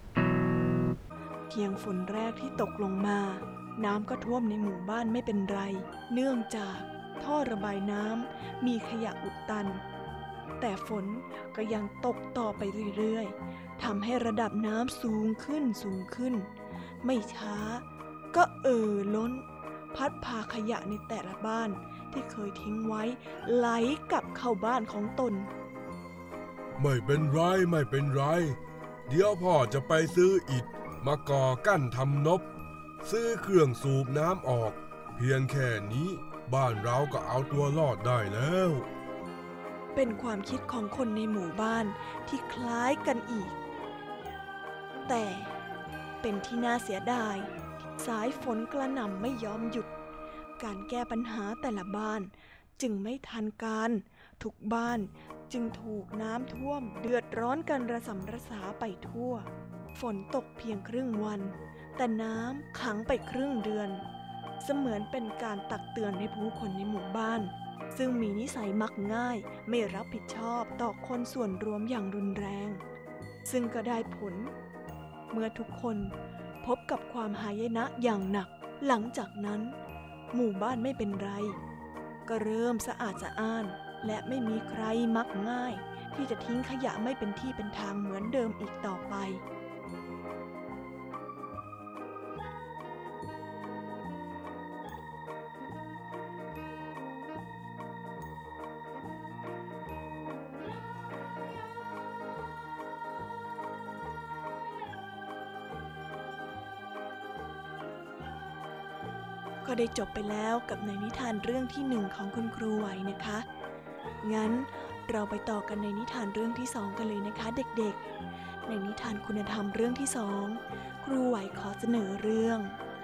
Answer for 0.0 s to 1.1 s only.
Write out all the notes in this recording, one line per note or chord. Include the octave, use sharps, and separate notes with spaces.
B2 E3 F#3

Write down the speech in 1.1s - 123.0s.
เพียงฝนแรกที่ตกลงมาน้ำก็ท่วมในหมู่บ้านไม่เป็นไรเนื่องจากท่อระบายน้ำมีขยะอุดตันแต่ฝนก็ยังตกต่อไปเรื่อยๆทำให้ระดับน้ำสูงขึ้นสูงขึ้นไม่ช้าก็เอ่อล้นพัดพาขยะในแต่ละบ้านที่เคยทิ้งไว้ไหลกลับเข้าบ้านของตนไม่เป็นไรไม่เป็นไรเดี๋ยวพ่อจะไปซื้ออิฐมาก่อกั้นทำนบซื้อเครื่องสูบน้ำออกเพียงแค่นี้บ้านเราก็เอาตัวรอดได้แล้วเป็นความคิดของคนในหมู่บ้านที่คล้ายกันอีกแต่เป็นที่น่าเสียดายสายฝนกระหน่ำไม่ยอมหยุดการแก้ปัญหาแต่ละบ้านจึงไม่ทันการทุกบ้านจึงถูกน้ำท่วมเดือดร้อนกันระสำระสาไปทั่วฝนตกเพียงครึ่งวันแต่น้ำขังไปครึ่งเดือนเสมือนเป็นการตักเตือนให้ผู้คนในหมู่บ้านซึ่งมีนิสัยมักง่ายไม่รับผิดชอบต่อคนส่วนรวมอย่างรุนแรงซึ่งก็ได้ผลเมื่อทุกคนพบกับความหายนะอย่างหนักหลังจากนั้นหมู่บ้านไม่เป็นไรก็เริ่มสะอาดสะอ้านและไม่มีใครมักง่ายที่จะทิ้งขยะไม่เป็นที่เป็นทางเหมือนเดิมอีกต่อไปก็ได้จบไปแล้วกับในนิทานเรื่องที่หนึ่งของคุณครูไหวนะคะงั้นเราไปต่อกันในนิทานเรื่องที่สองกันเลยนะคะเด็กๆ ในนิทานคุณธรรมเรื่องที่สองครูไหวขอเสนอเรื่อง